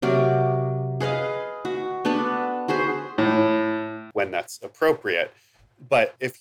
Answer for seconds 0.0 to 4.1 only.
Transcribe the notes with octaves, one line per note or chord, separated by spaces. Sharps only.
C3 F#3 A#4 D5
G#4 B4 D#5 F5
F#4
B3 D4 A4 B4
F#4 G#4 B4 C5
A2